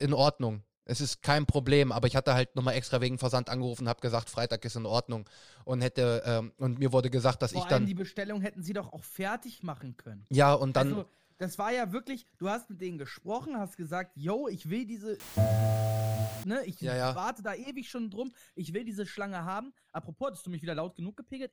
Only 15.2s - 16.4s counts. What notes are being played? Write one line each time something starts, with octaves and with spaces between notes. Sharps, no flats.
A2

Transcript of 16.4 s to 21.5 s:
ne, ich Ja, ja. warte da ewig schon drum, ich will diese Schlange haben. Apropos, hast du mich wieder laut genug gepegelt?